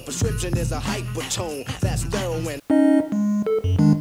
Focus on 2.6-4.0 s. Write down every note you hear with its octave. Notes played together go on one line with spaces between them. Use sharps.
C#4 D#4 D#5
G#3
A4
F#2
D#3 G#3 D4